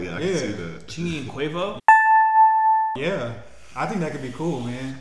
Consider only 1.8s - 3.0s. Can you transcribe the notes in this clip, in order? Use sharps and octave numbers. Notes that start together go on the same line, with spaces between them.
A5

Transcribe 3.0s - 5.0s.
Yeah, I think that could be cool, man.